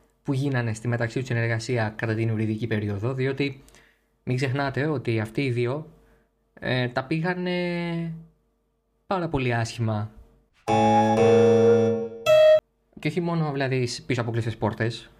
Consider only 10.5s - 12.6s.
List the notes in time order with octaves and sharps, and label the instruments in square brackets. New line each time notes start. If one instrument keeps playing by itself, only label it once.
[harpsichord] A2 [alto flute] G#5
[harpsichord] A2 [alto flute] A#4
[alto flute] D#5 [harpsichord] E5